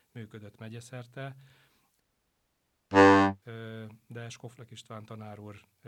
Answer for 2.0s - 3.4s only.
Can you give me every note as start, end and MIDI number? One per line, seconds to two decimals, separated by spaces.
2.94 3.26 43